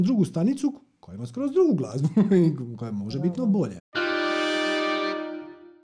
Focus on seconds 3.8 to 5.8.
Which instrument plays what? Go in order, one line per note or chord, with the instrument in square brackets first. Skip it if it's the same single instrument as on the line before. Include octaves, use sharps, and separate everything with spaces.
[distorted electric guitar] G3 [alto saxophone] D#4 [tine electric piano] F4 F6 F#6 [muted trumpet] D5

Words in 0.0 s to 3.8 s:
drugu stanicu koja ima skroz drugu glazbu, koja može bitno bolje.